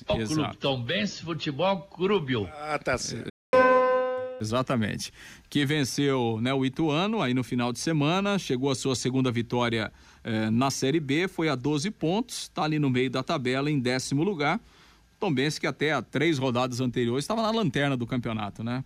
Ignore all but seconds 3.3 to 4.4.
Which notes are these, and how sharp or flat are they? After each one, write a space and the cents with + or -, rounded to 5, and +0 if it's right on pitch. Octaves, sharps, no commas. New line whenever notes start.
C4 -45 C5 -30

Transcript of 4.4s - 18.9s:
Exatamente. Que venceu né, o Ituano aí no final de semana, chegou a sua segunda vitória eh, na Série B, foi a 12 pontos, está ali no meio da tabela, em décimo lugar. Tombense que até há três rodadas anteriores estava na lanterna do campeonato, né?